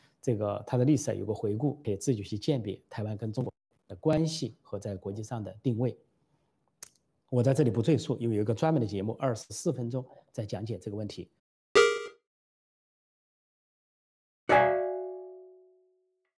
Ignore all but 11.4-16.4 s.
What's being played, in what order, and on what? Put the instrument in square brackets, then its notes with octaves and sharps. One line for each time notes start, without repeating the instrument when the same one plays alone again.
[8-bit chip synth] G4 G#4 A#4
[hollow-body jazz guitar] F#4 D5 E5 F5 G#5